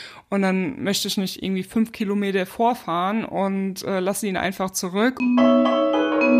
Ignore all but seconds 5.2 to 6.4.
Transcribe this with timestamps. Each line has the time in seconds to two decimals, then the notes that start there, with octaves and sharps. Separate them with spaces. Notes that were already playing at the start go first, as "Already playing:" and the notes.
Already playing: B3
5.37 D#4 C#5 E5
5.65 D#4 C#5 E5
5.93 D#4 G#4 B4
6.12 A#4 C#5
6.21 B3